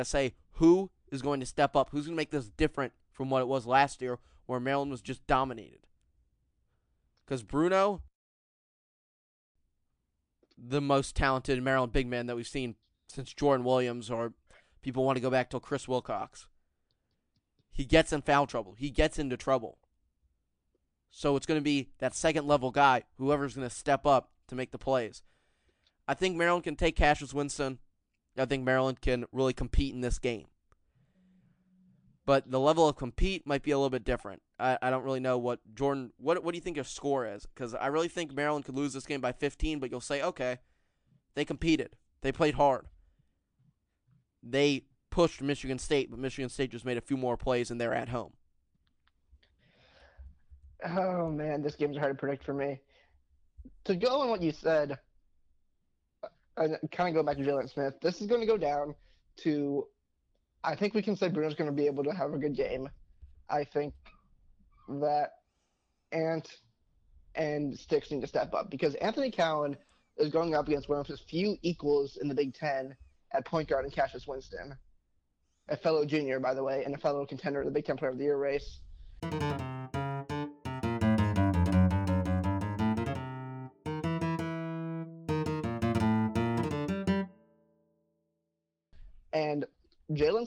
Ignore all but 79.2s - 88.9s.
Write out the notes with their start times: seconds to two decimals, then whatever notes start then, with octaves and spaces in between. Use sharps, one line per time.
79.23 E3
79.32 D#3
79.40 D3
79.50 C#3
79.59 C3
79.94 C#3
80.29 D3
80.65 C3
80.83 A#2
81.01 A2
81.18 G#2
81.36 G2
81.54 F2
81.66 G2
81.72 F#2
81.90 G2
82.07 F#2
82.25 F#2
82.44 G2
82.61 G#2
82.79 A2
82.97 A#2
83.06 C#3
83.15 C3
83.86 D#3
84.04 E3
84.21 E3
84.39 E3
85.29 D#3
85.46 D#3
85.63 A#2
85.82 A#2
85.95 A#2
86.00 A2
86.35 A#2
86.57 E3
86.63 D#3
86.71 D3
86.88 G3
87.07 G3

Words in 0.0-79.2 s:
say who is going to step up, who's going to make this different from what it was last year, where Maryland was just dominated. Because Bruno, the most talented Maryland big man that we've seen since Jordan Williams, or people want to go back to Chris Wilcox. He gets in foul trouble. He gets into trouble. So it's going to be that second level guy, whoever's going to step up to make the plays. I think Maryland can take Cassius Winston. I think Maryland can really compete in this game. But the level of compete might be a little bit different. I, I don't really know what Jordan. What what do you think your score is? Because I really think Maryland could lose this game by 15. But you'll say, okay, they competed. They played hard. They pushed Michigan State, but Michigan State just made a few more plays and they're at home. Oh man, this game's hard to predict for me. To go on what you said, and kind of go back to Jalen Smith, this is going to go down to. I think we can say Bruno's going to be able to have a good game. I think that Ant and Sticks need to step up because Anthony Cowan is going up against one of his few equals in the Big Ten at point guard and Cassius Winston, a fellow junior, by the way, and a fellow contender in the Big Ten Player of the Year race.